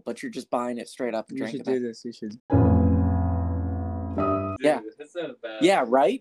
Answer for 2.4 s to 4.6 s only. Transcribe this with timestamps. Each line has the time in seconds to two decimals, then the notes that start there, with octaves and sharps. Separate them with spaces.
2.50 A1 F2 C#4 B4 G#5
4.16 G2 E5 D#6